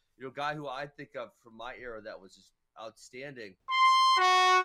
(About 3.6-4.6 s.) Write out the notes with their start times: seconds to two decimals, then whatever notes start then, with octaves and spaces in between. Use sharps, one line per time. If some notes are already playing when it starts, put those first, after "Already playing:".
3.70 C6
4.18 F#4